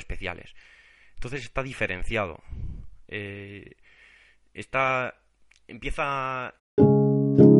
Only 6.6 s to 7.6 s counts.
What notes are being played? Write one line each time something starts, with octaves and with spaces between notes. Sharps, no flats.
C#3 G#3 C#4 G#4
C#3 F3 G#3 D#4